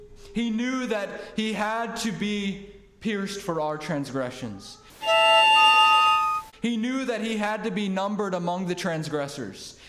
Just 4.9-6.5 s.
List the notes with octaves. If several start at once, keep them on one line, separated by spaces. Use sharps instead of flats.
E5 A5 F7
D#6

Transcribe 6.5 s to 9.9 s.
He knew that he had to be numbered among the transgressors.